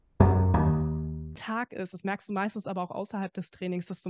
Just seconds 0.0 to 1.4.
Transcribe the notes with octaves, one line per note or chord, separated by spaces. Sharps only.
F#2
D#2